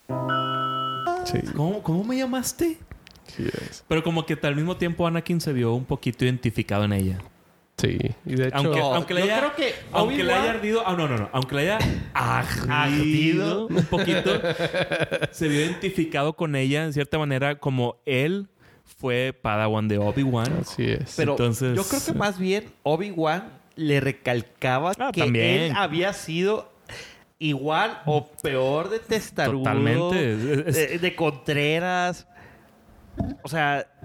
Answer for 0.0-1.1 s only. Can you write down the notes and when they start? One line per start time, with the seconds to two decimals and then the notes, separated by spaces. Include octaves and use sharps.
0.09 C3 D#4 E4
0.29 E6 F#6
0.54 E6